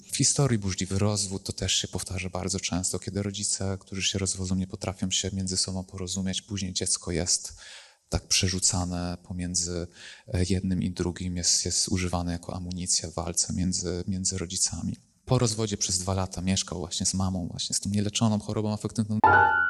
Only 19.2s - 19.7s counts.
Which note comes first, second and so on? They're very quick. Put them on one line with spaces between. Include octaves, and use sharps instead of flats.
A5 F6 G#5 F#6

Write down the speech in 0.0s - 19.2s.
W historii burzliwy rozwód to też się powtarza bardzo często, kiedy rodzice, którzy się rozwodzą, nie potrafią się między sobą porozumieć, później dziecko jest tak przerzucane pomiędzy e, jednym i drugim, jest, jest używane jako amunicja w walce między, między rodzicami. Po rozwodzie przez dwa lata mieszkał właśnie z mamą, właśnie z tą nieleczoną chorobą afektywną